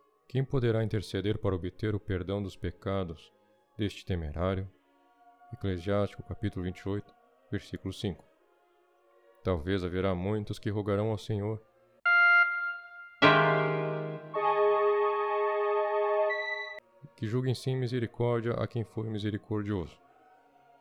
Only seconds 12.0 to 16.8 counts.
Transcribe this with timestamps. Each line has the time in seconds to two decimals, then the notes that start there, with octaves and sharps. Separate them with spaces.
12.06 F5
13.22 D#3 G#3 F4 G4 A#4 E5
14.34 G#4 D#5 A5 C#6
16.29 B6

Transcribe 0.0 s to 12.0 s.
Quem poderá interceder para obter o perdão dos pecados deste temerário? Eclesiástico capítulo 28, versículo 5. Talvez haverá muitos que rogarão ao Senhor